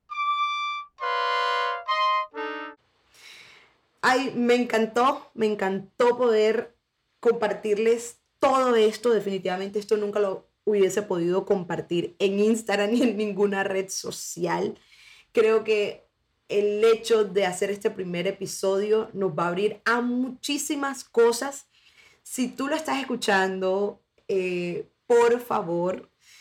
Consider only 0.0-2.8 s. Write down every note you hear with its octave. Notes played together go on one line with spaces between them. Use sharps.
D6
B4 C#5 D5 F5 C6
D#5 C6
D4 D#4 A4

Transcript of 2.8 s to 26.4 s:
Ay, me encantó, me encantó poder compartirles todo esto. Definitivamente esto nunca lo hubiese podido compartir en Instagram ni en ninguna red social. Creo que el hecho de hacer este primer episodio nos va a abrir a muchísimas cosas. Si tú lo estás escuchando, eh, por favor,